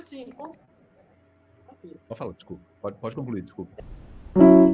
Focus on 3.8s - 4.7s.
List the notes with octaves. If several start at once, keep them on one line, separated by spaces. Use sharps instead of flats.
F#3 C#4 E4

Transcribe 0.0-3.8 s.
assim, como... Pode falar, desculpa. Pode, pode concluir, desculpa.